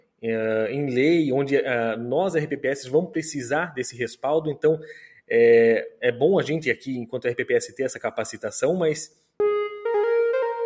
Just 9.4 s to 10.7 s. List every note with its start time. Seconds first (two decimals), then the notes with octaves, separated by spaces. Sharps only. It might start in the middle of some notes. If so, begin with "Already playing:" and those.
Already playing: G#4
9.85 A#4
9.94 G#4
10.03 A#4
10.33 C5
10.42 A#4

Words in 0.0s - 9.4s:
uh, em lei, onde nós, RPPS, vamos precisar desse respaldo, então é, é bom a gente aqui, enquanto RPPS, ter essa capacitação, mas